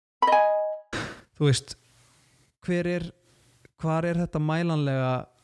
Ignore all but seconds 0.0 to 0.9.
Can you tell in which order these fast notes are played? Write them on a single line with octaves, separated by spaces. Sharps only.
B5 D#5 G#5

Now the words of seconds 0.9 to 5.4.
þú veist hver er hvar er þetta mælanlega